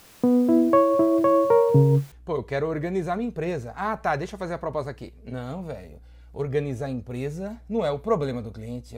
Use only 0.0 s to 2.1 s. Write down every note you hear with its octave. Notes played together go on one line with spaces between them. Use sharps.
B3
E4
C#5
E4
C#5
A#4
C#3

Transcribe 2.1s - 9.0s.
Pô, eu quero organizar minha empresa. Ah, tá, deixa eu fazer a proposta aqui. Não, velho. Organizar a empresa não é o problema do cliente.